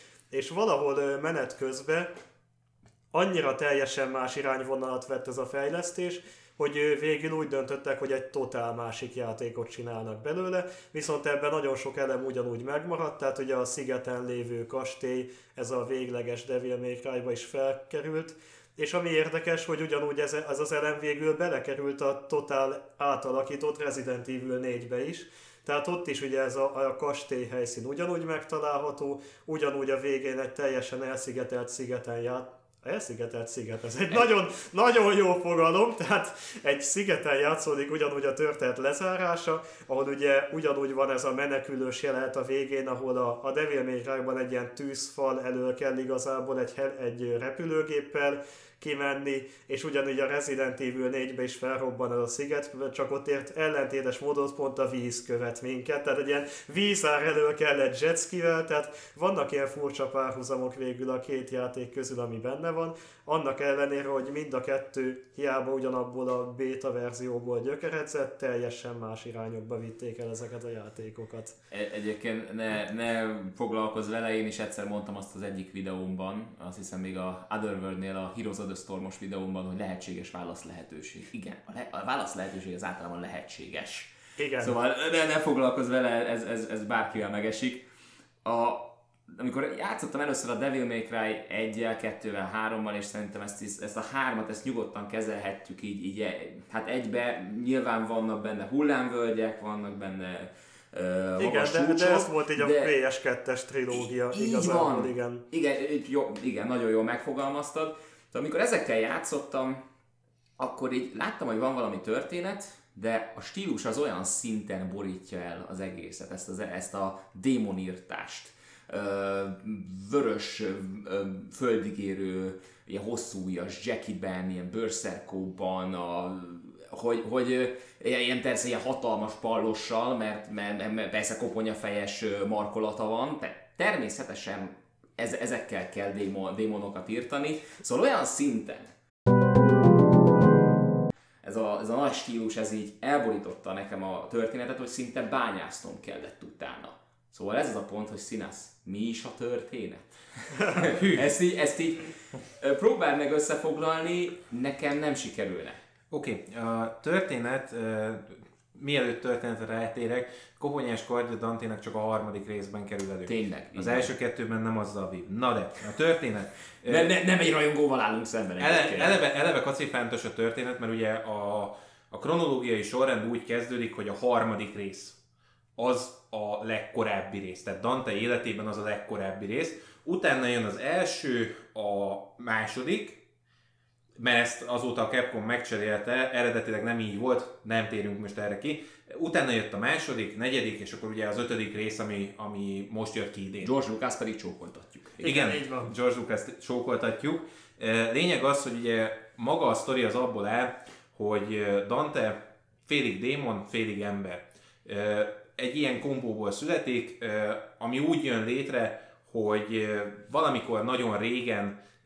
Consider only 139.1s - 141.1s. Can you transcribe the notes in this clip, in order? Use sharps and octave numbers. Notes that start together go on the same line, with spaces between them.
B2 G3 B3 B4
C5
B2 G#3 C4 B4
G4
C3 F3 G#3 F4
D4
C3 F3 G#3 C4 D#4
B4
D#3 G#3 B3 C5